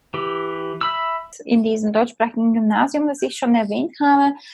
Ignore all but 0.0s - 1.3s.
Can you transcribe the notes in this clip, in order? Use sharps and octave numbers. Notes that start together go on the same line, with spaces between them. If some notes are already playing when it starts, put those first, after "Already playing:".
E3 G4
E5 B5 E6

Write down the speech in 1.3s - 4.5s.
In diesem deutschsprachigen Gymnasium, das ich schon erwähnt habe,